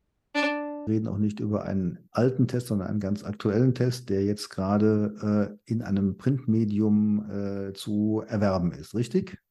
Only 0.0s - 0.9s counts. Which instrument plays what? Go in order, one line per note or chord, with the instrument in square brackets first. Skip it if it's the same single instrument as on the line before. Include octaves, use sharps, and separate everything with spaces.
[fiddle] D4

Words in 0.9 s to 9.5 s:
reden auch nicht über einen alten Test, sondern einen ganz aktuellen Test, der jetzt gerade äh, in einem Printmedium äh, zu erwerben ist, richtig?